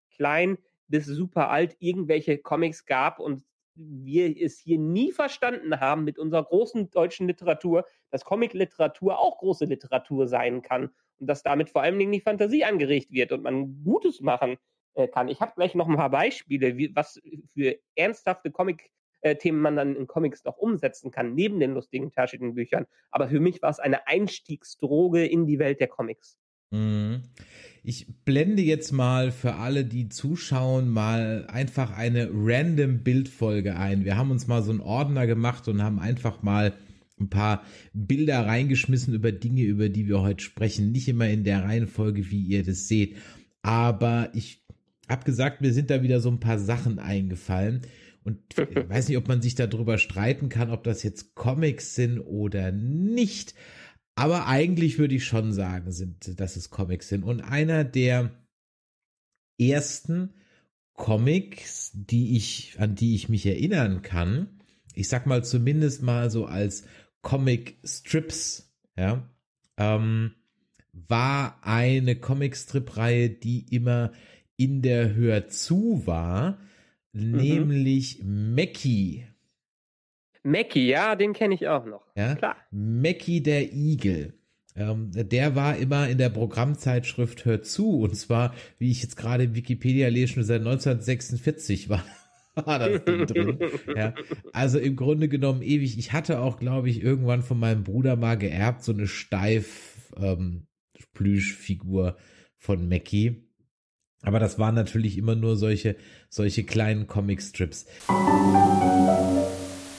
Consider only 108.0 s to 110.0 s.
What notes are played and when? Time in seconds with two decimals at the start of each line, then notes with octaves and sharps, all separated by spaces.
108.09 F#3 B5
108.27 G2 A5
108.45 F#3
108.54 G5
108.64 F#3
108.81 F#2 F#5
108.99 F#3
109.08 E5
109.17 F#2
109.35 D5